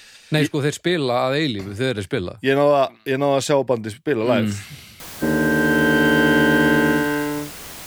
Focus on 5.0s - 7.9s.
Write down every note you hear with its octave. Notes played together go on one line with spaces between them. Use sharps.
D#2 D3 G6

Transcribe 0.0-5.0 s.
Nei, sko, þeir spila að eilífu þeir spila. Ég náði að, ég náði að sjá bandi spila live.